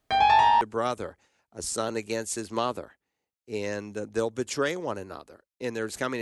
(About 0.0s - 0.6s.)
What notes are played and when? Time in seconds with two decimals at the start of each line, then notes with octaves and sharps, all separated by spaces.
0.11 G5
0.20 G#5
0.30 A5
0.39 A#5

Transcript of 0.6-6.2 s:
a brother, a son against his mother and they'll betray one another. And there's coming